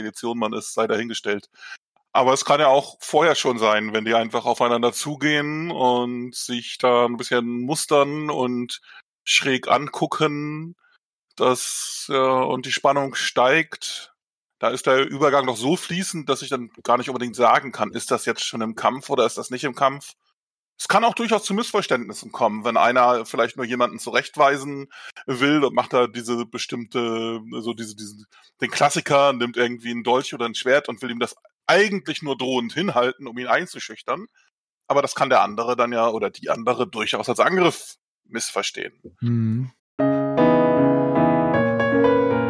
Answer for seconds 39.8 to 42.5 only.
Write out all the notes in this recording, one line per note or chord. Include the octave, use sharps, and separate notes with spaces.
C#3 D#5
E3 B3 D#4
C#3
E3 B3 D#4
A#2 C#5
C#5
A#3 C#4
B4
A#2 A#4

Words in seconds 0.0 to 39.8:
Edition man ist, sei dahingestellt. Aber es kann ja auch vorher schon sein, wenn die einfach aufeinander zugehen und sich da ein bisschen mustern und schräg angucken, dass äh, und die Spannung steigt. Da ist der Übergang noch so fließend, dass ich dann gar nicht unbedingt sagen kann, ist das jetzt schon im Kampf oder ist das nicht im Kampf. Es kann auch durchaus zu Missverständnissen kommen, wenn einer vielleicht nur jemanden zurechtweisen will und macht da diese bestimmte, so diese, diesen, den Klassiker, nimmt irgendwie ein Dolch oder ein Schwert und will ihm das eigentlich nur drohend hinhalten, um ihn einzuschüchtern. Aber das kann der andere dann ja oder die andere durchaus als Angriff missverstehen. Mhm.